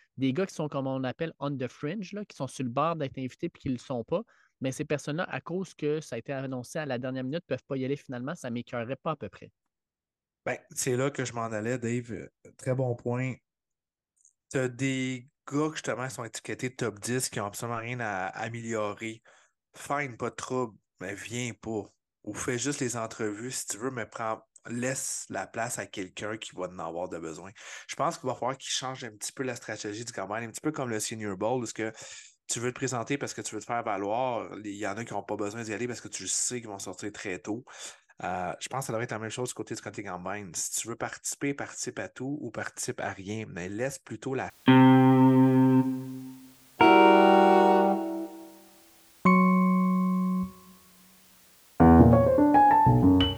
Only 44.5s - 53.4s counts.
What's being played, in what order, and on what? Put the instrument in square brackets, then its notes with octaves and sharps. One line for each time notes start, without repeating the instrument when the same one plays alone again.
[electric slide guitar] C3
[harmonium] G3 [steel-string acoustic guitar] E4 G#4 [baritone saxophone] F#4 [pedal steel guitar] A#4
[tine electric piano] F#3 C6 C#6 C#7
[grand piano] E2
A#2
C#5
C5
D4
G#5
A5
B1
F#2
F#7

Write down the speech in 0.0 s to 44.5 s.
Des gars qui sont, comme on appelle, on the fringe, là, qui sont sur le bord d'être invités, puis qui ne le sont pas, mais ces personnes-là, à cause que ça a été annoncé à la dernière minute, ne peuvent pas y aller finalement, ça ne m'écœurerait pas à peu près. Ben, c'est là que je m'en allais, Dave. Très bon point. Tu as des gars justement qui sont étiquetés top 10 qui n'ont absolument rien à améliorer. Fine, pas de trouble, mais viens pas. Ou fais juste les entrevues si tu veux, mais prends, laisse la place à quelqu'un qui va en avoir de besoin. Je pense qu'il va falloir qu'il change un petit peu la stratégie du campagne, un petit peu comme le Senior Bowl, parce que tu veux te présenter parce que tu veux te faire valoir. Il y en a qui n'ont pas besoin d'y aller parce que tu sais qu'ils vont sortir très tôt. Euh, je pense que ça devrait être la même chose du côté du côté Combine. Si tu veux participer, participe à tout ou participe à rien, mais laisse plutôt la